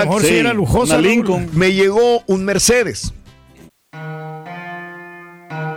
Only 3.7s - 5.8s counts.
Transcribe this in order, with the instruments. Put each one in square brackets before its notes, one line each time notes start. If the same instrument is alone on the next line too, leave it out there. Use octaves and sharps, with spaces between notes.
[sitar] D#3
F3
D#3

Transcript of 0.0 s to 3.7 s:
A lo mejor sí era lujosa. Lincoln. Me llegó un Mercedes.